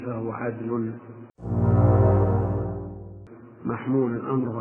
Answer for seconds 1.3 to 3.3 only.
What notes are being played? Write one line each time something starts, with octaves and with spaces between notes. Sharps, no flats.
A#1 G2 A#2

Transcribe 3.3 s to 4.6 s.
محمول أمره